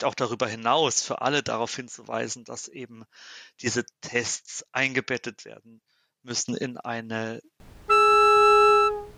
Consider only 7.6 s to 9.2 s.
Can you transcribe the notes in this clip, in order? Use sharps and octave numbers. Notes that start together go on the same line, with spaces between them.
G#4 E6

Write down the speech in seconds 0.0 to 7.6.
auch darüber hinaus für alle darauf hinzuweisen, dass eben diese Tests eingebettet werden müssen in eine